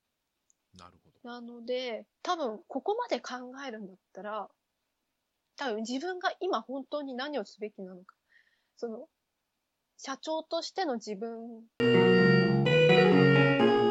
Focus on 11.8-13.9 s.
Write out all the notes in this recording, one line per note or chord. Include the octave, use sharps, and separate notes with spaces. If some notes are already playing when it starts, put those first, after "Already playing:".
Already playing: B2 A#4
F#3
C#2
C#2
D#2 B4
F#3 B4
A#4
G#4
C#3 A#4
C#4
A#2 G#4